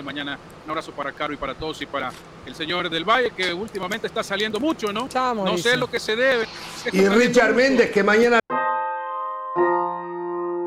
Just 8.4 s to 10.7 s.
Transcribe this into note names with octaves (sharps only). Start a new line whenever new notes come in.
C5 D#5 A5
F3 A#5